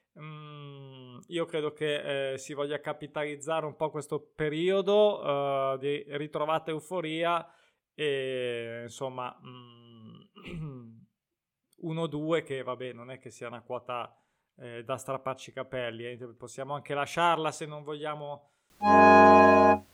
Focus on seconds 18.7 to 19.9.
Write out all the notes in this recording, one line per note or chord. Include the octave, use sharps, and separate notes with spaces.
F#2 G#3 G#5